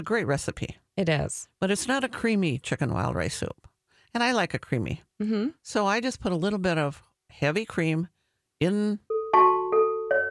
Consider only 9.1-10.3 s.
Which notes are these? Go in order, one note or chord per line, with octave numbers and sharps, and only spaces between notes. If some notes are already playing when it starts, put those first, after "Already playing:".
Already playing: A4
F#4 A5 C#6
A4
C#5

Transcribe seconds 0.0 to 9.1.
great recipe. It is. but it's not a creamy chicken wild rice soup. And I like a creamy. Mhm. So I just put a little bit of heavy cream in